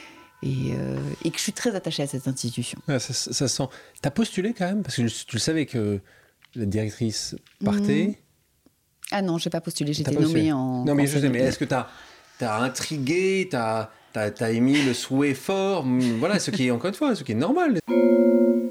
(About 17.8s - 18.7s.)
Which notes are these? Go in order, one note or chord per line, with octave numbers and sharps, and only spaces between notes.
A#3 B3 F4 C5 C#5